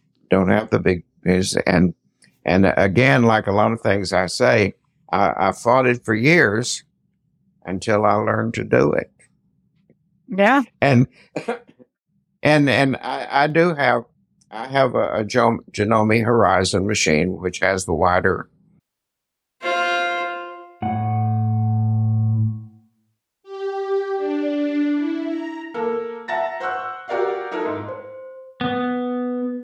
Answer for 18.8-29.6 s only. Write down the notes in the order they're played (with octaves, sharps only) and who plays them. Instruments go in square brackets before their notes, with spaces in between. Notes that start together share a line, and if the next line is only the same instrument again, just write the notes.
[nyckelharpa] F4 C5
[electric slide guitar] A2 F#5
[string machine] G4
D4
E4
A#5
[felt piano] A#3 A4 A#4
E5 F#5 A5 A#5 A6 A#6
C5 F#5 C#6 E6 F#6
F#4 G4 A#4 D5 F5 F#5
D#4 E4 A4 A#4
G#2
[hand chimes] C5
[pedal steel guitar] B3